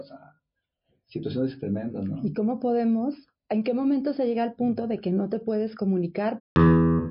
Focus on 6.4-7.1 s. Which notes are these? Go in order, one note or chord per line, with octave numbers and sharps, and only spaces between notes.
E2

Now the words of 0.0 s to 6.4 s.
sea, situaciones tremendas, ¿no? ¿Y cómo podemos? ¿En qué momento se llega al punto de que no te puedes comunicar?